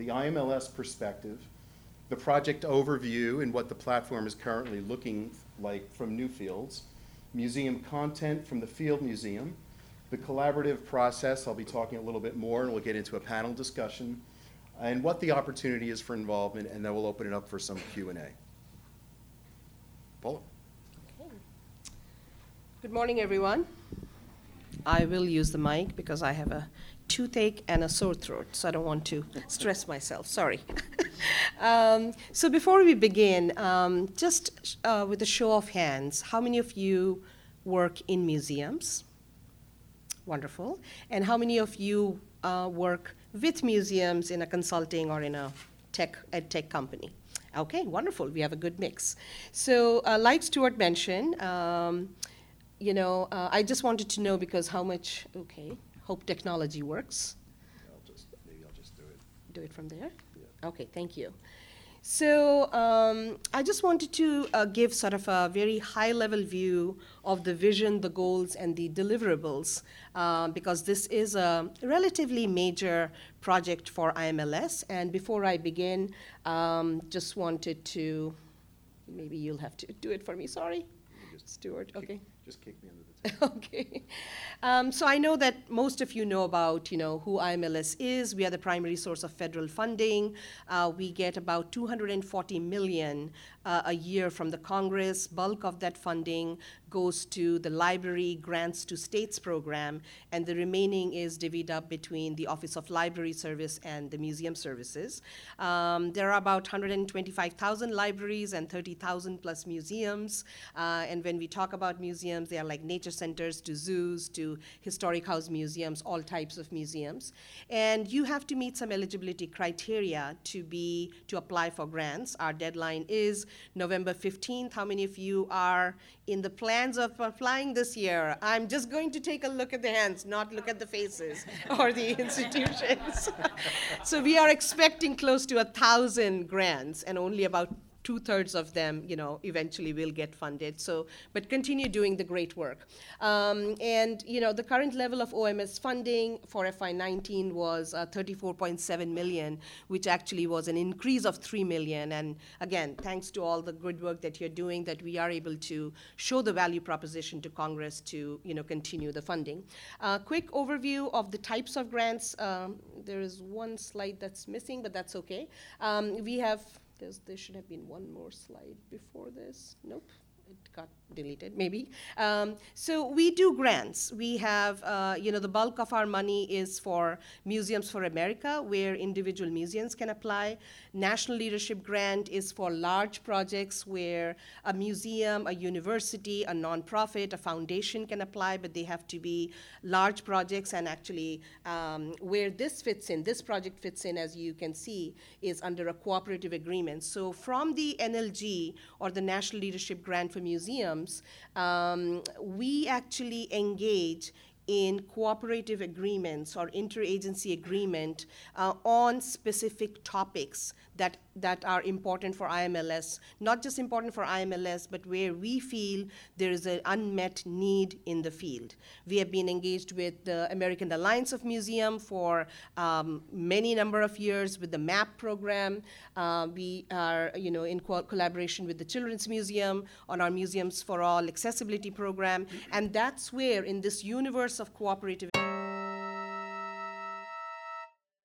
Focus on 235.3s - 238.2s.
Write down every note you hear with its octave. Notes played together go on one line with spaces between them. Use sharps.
G3 C#5 E5 A#5 E6